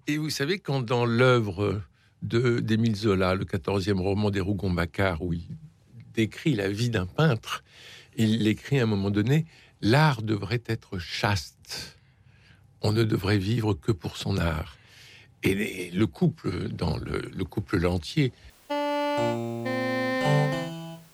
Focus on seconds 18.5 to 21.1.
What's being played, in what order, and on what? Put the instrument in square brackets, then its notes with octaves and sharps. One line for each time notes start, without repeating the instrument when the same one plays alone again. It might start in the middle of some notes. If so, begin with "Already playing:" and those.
[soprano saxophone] D4
[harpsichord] A#2
[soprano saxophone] C4
[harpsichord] D3 G3
E3